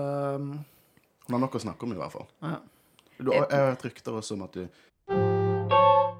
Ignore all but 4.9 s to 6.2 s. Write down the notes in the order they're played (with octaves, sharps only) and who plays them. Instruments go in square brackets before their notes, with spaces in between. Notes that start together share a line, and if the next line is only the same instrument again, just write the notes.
[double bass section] G#2 F3 [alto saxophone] G4
[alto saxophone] C5 [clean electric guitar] C#5 [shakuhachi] A5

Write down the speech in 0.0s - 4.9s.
um, Hun har noe å snakke om, i hvert fall. ja. Du, jeg har hørt rykter også om at du,